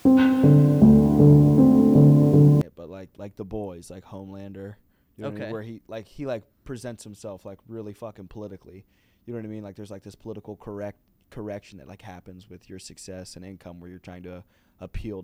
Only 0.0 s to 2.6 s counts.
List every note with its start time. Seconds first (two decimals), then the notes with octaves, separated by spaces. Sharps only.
0.05 C4
0.43 D3
0.81 D2
1.19 D3
1.58 C4
1.95 D3
2.33 D3